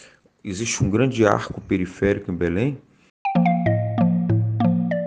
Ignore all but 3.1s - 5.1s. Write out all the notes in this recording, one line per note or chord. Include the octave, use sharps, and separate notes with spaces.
G5
F3 A#3
F5
A2 D#5
F3 A#3
A2
F3 A#3
D5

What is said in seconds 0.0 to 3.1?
existe um grande arco periférico em Belém,